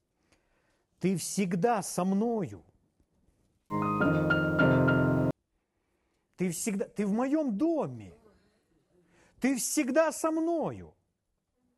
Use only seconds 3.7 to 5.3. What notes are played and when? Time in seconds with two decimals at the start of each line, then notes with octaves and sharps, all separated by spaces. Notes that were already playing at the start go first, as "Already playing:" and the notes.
Already playing: G#2 D#3 A#5 C6
3.82 D#6
4.01 F2 D#3 F6
4.30 F6
4.59 F2 C3 D#3 F6
4.88 F6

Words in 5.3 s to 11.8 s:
Ты всегда, ты в моем доме. Ты всегда со мною.